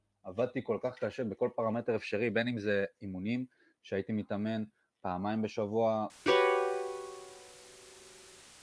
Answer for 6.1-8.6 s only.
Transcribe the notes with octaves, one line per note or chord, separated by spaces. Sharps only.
F#4 G4 B4 C#5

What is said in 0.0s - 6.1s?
עבדתי כל כך קשה בכל פרמטר אפשרי, בין אם זה אימונים, שהייתי מתאמן פעמיים בשבוע